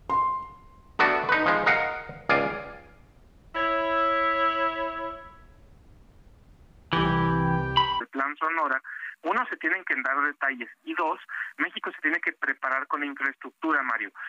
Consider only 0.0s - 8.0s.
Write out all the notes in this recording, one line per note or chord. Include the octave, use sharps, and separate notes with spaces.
C6
A3 B3 D4 F#4
D#4 B4
F3 G#3
A#4 D#5 F5 F#5
C#2 D5 F5 G#5
E4 C#5
C2 E3 G4
B5